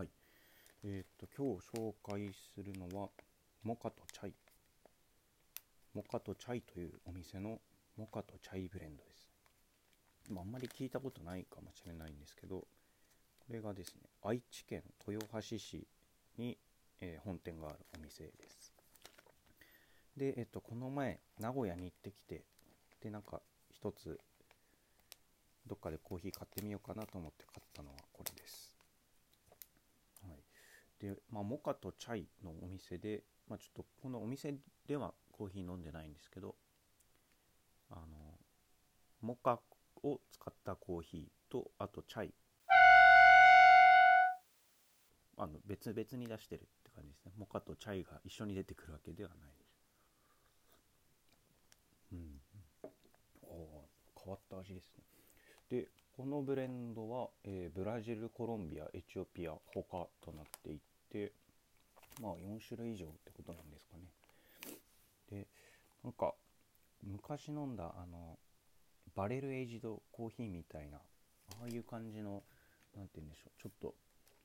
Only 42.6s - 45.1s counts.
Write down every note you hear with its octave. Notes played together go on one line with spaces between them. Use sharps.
F5 F#5